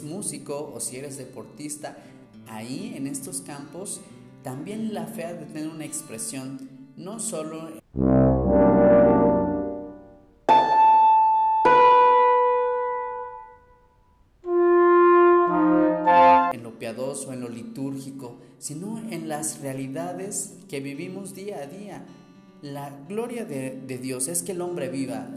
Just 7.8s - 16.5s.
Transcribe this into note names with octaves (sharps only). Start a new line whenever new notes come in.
C2
C2 F#2 G3 A#3 D4
A5
B4
F4
F3 D#4
C4 C5 F5 A5